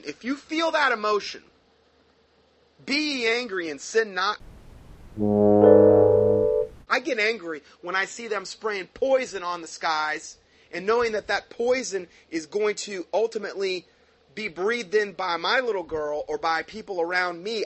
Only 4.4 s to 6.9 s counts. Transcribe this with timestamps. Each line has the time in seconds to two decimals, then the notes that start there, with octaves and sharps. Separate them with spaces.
5.17 G#2
5.62 A4 B4 D5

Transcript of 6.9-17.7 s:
I get angry when I see them spraying poison on the skies and knowing that that poison is going to ultimately be breathed in by my little girl or by people around me.